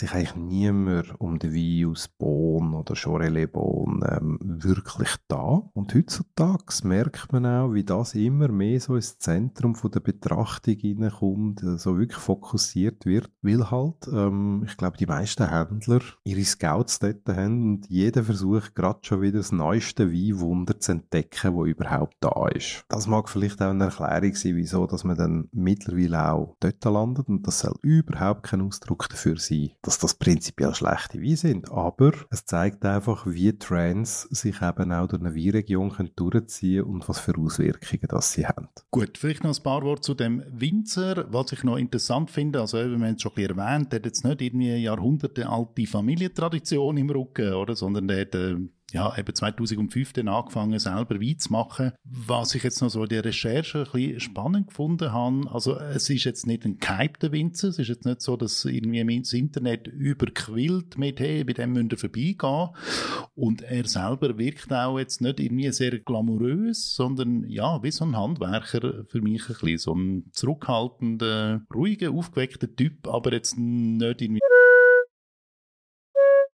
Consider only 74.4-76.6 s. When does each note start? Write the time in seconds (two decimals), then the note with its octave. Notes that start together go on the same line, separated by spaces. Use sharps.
74.41 C#5
74.49 B4
76.16 C#5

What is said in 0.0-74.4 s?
sich eigentlich niemand um den Wein aus Bonn oder Chorele-Bonn ähm, wirklich da. Und heutzutage merkt man auch, wie das immer mehr so ins Zentrum von der Betrachtung hineinkommt, so wirklich fokussiert wird, weil halt, ähm, ich glaube, die meisten Händler ihre Scouts dort haben und jeder versucht gerade schon wieder das neueste Weinwunder zu entdecken, wo überhaupt da ist. Das mag vielleicht auch eine Erklärung sein, wieso, dass man dann mittlerweile auch dort landet und das soll überhaupt kein Ausdruck dafür sein, dass das prinzipiell schlechte Weine sind, aber es zeigt einfach, wie Trends sich eben auch durch eine Weinregion durchziehen und was für Auswirkungen das sie haben. Gut, vielleicht noch ein paar Worte zu dem Winzer, was ich noch interessant finde, also wie wir es schon erwähnt, der hat jetzt nicht irgendwie jahrhundertealte Familientradition im Rücken, oder, sondern der hat äh, ja, eben 2005 dann angefangen, selber Wein zu machen. Was ich jetzt noch so in der Recherche ein bisschen spannend gefunden habe, also es ist jetzt nicht ein gehypter Winzer, es ist jetzt nicht so, dass irgendwie das Internet überquillt mit, hey, bei dem müsst ihr vorbeigehen. Und er selber wirkt auch jetzt nicht irgendwie sehr glamourös, sondern ja, wie so ein Handwerker für mich ein bisschen, so ein zurückhaltender, ruhiger, aufgeweckter Typ, aber jetzt nicht irgendwie